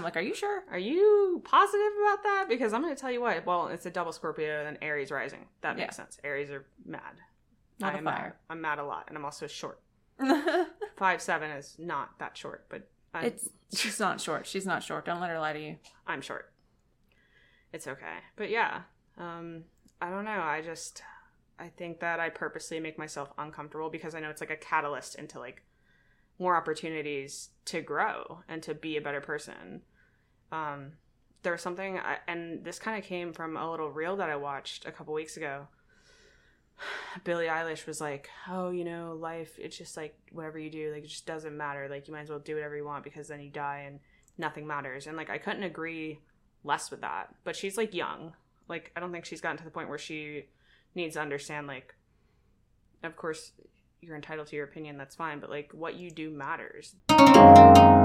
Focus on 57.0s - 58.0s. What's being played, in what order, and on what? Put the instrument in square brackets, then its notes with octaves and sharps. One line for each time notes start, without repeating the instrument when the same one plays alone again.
[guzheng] D#4
C#4
C4
[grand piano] F#2 D#3 G#3 [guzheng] A#3
[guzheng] C4
D#4